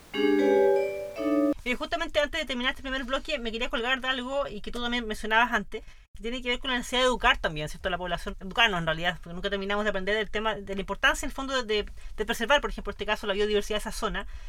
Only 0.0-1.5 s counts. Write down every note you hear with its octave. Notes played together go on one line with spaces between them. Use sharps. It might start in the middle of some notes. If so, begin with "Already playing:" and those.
G#3 C#4 D4 G4 G#4
G4 B4 C#5 D5 G#5
D5
D4 D#4 A4 C#5 E5